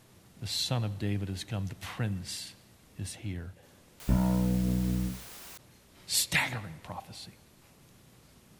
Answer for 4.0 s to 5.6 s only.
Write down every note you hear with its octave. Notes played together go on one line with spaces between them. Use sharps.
B1